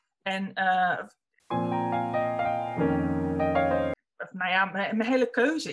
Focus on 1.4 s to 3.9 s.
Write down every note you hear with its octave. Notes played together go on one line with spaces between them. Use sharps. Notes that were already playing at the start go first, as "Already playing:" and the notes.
A#2 F3 C4 G#5 C6
G5 A#5
F5 G#5
D#5 G5
F5
D#5 G5
F2 D#3 A#3 C#4
D#5 G5
C#5 F5
C5 D#5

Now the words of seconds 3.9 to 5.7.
nou ja, mijn, mijn hele keuze.